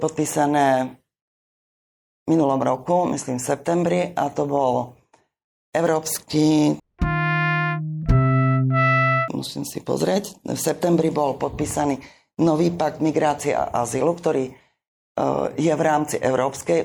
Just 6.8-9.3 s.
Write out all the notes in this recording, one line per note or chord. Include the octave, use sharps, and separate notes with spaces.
D#3 F4
C3 C4 E5
E5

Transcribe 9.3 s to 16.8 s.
musím si pozrieť, v septembri bol podpísaný nový pakt migrácie a azylu, ktorý e, je v rámci Európskej